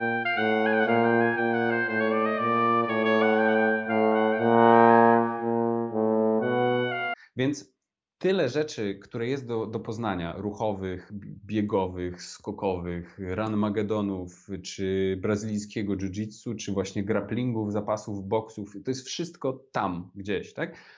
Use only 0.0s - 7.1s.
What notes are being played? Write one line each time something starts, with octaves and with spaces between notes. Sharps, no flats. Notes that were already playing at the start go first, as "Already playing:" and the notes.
Already playing: A#2 G5
F5
A2 F#5
G#5
G5
F#5
A#2 F5
G5
G#5
A#2 G5
F#5
C5
A2 C5
C#5
D5
D#5
A#2 D5
D5
A2 C#5
C#5
F#5
G5
F#5
G5
A2 F5
F#5
G5
A#2 F#5
F#5
G5
G#5
A#2
A2
B2 F#5
F5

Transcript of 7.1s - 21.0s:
Więc tyle rzeczy, które jest do, do poznania, ruchowych, biegowych, skokowych, run magedonów, czy brazylijskiego jiu-jitsu, czy właśnie grapplingów, zapasów, boksów, to jest wszystko tam gdzieś, tak?